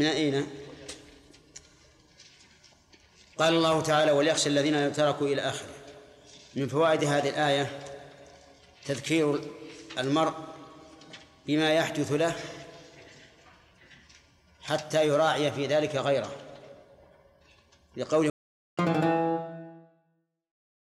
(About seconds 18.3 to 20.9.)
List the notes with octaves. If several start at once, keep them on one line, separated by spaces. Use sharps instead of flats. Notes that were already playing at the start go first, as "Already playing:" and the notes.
F3
E3
D#3
E3